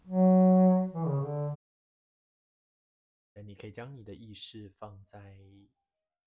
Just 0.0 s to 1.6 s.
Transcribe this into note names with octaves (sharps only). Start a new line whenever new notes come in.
F#3
E3
C#3
D3